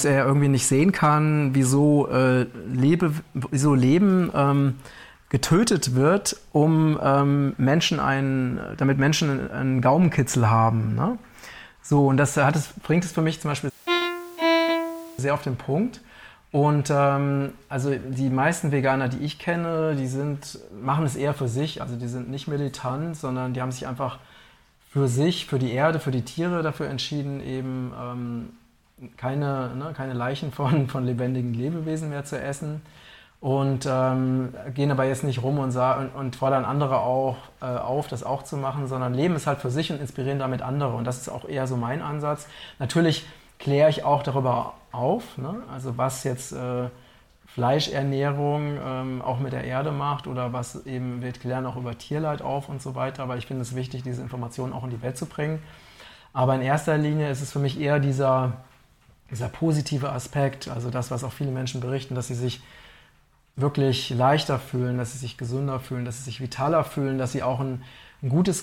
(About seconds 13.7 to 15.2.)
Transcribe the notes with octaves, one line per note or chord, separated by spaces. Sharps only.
F4
E4